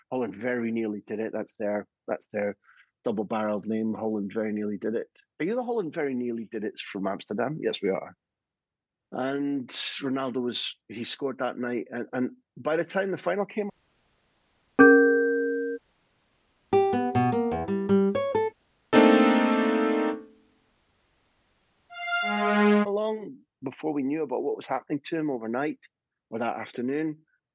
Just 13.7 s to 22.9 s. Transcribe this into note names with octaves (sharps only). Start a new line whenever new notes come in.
C#4 G#4 A#4 G6
G4
B3
B2
A#3
E2
G3
G3
C#5
A4
A3 A#3 C4 D4 D#4 A4
F5
G#3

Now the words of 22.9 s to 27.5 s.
along, before we knew about what was happening to him overnight or that afternoon,